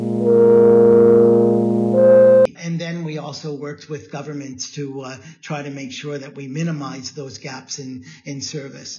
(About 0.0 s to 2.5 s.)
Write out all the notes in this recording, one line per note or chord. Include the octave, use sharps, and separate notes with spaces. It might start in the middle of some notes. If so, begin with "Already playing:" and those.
Already playing: A#2 G#3
A#4
C5